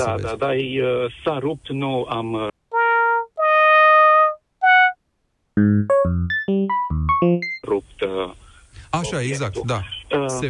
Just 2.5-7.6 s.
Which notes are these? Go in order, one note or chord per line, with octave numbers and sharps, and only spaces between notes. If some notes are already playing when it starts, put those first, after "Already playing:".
A#4
D#5
F#5
G#2
C#5
F2
A6
G3
B5
D#2
C#6
F3
C7